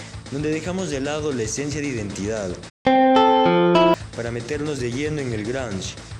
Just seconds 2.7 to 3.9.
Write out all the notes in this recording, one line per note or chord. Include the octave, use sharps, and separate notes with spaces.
C4
A4
F3
E4